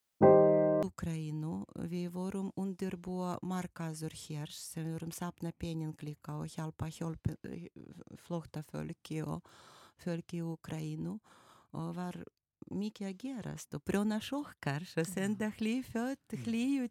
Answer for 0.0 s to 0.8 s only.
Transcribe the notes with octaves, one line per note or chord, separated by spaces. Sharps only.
D#3 G3 D#4 G4 C5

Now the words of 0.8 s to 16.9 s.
Ukraínu. Við vorum undirbúa markaður hér sem við vorum sapna pening líka og hjálpa hjálpa flóta fölki og fölki í Ukraínu og var mikið að gerast og brjóna sjokkar og senda hlýföld hlýju